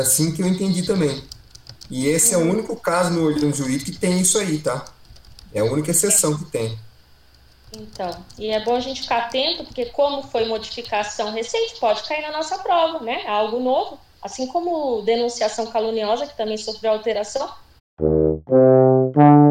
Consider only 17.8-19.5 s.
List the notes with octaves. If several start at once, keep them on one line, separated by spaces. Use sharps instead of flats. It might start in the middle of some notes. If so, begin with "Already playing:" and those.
D#2
C3
D3